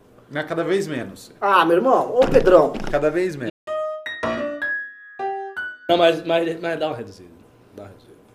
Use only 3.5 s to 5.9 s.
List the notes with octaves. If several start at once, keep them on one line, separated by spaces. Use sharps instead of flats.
D#5
A#6
A#1
D4
G#6
G4
F#6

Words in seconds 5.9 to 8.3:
Não, mas, mas, mas dá uma reduzida. Dá uma reduzida.